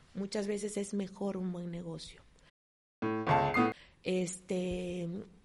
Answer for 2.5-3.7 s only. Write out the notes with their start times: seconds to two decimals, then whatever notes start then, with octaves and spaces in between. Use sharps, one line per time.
3.02 A2
3.27 G1 C#2 A5
3.54 A2 B3 D#6 C7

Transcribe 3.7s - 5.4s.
Este,